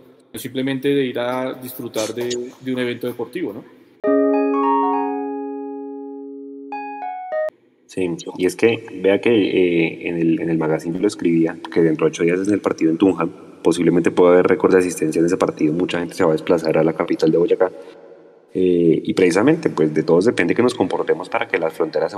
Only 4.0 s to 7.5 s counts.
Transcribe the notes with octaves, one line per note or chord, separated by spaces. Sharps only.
C#4 G#4 D#5
G#5
C#6
A#5
F#5
G#5
G#5
F#5
D#5